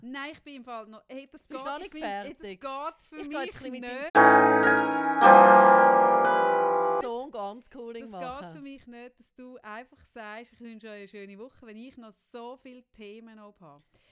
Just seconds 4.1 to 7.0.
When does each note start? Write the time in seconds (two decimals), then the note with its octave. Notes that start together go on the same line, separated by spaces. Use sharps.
4.15 A2 E3 C#4 D#4
4.63 A#4 G#5
5.21 E3 F3 G3 A#3
6.25 B4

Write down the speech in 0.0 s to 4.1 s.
Nein, ich bin im Fall noch... Hey, das Bist geht, noch ich nicht hey, Das fertig? geht für Ich mich jetzt mit deinem.